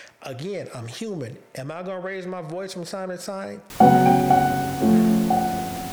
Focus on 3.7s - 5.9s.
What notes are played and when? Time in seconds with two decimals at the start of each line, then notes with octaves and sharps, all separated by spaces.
3.80 C#3 F#3 B3 F#5
4.06 G5
4.30 F#5
4.80 F3 A3 C#4
5.30 F#5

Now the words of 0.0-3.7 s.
Again, I'm human. Am I going to raise my voice from time to time?